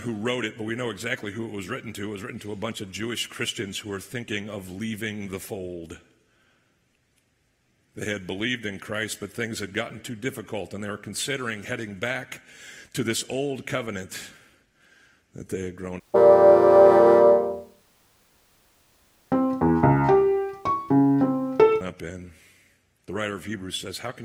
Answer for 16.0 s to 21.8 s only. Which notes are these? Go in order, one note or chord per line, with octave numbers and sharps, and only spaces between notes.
F2 A#2 G3
C4
E2
C#2
G4
C#6
C#3
C4
A4